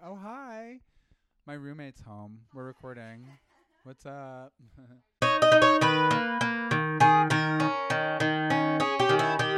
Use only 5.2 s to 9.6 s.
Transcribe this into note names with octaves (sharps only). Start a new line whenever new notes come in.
D#4 C#5
D#5
D#4
C#5
D#3 B4
A#3
A#3
D#3
D#3 G#4
D#3 A#4
C#4
D#3
D#3
C#4
C#4 G#4
G4
D#3
E4
D#3 G4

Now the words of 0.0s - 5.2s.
Oh hi, my roommate's home. We're recording. What's up?